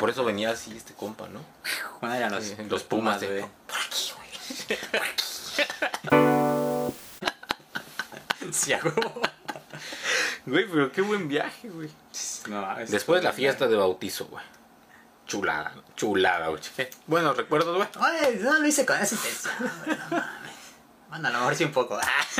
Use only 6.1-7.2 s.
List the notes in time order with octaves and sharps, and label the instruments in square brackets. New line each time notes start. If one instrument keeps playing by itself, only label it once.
[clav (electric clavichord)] D3 B3 D4 F#4 B4 D5